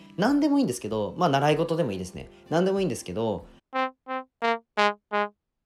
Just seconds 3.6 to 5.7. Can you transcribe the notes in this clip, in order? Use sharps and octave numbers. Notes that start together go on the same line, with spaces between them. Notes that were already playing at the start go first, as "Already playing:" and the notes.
C4
C4
A#3
G#3
G#3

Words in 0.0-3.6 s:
何でもいいんですけどまあ習い事でもいいですね。何でもいいんですけど